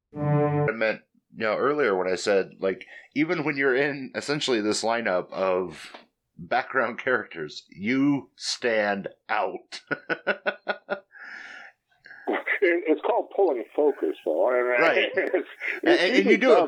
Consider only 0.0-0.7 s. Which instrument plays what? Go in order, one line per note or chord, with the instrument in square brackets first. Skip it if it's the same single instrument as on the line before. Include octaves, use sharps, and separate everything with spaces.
[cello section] D3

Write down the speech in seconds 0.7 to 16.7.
I meant, you know, earlier when I said, like, even when you're in essentially this lineup of background characters, you stand out. It- it's called pulling focus, though. And, Right. it's- And- it's and you do it